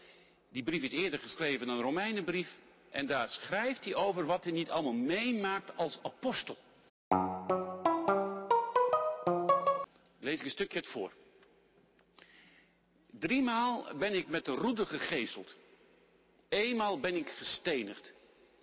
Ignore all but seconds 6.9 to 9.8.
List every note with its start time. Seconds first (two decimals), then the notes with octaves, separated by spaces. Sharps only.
7.11 F#2
7.50 F#3
7.85 E4
8.08 G3
8.51 A#4
8.76 B4
8.93 D#5
9.27 F3
9.49 C#5
9.67 C#5